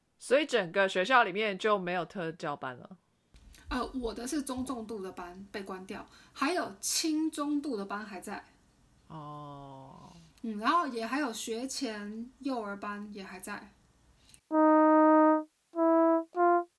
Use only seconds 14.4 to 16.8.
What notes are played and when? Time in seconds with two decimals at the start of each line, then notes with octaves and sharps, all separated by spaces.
14.53 D#4
15.76 E4
16.37 F4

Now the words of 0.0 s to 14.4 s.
所以整个学校里面就没有特教班了。呃，我的是中重度的班被关掉，还有轻中度的班还在。哦，嗯，然后也还有学前幼儿班也还在。